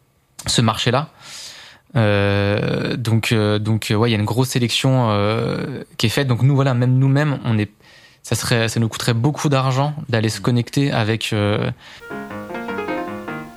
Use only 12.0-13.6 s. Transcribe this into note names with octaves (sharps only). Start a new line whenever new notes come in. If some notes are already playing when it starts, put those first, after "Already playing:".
Already playing: A#4
C#3 G#3
G#2
F3
A#3
G2 A#4
G#4
F3 C4 D#4
F4
G#2
D#3 A#3